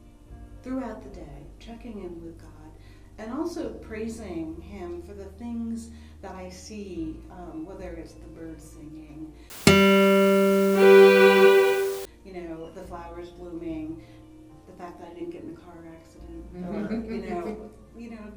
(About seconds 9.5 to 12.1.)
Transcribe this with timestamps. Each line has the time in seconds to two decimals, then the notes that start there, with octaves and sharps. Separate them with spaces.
9.67 G3
10.76 G4 B4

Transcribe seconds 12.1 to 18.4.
you know, the flowers blooming, the fact that I didn't get in a car accident, or you know, you know,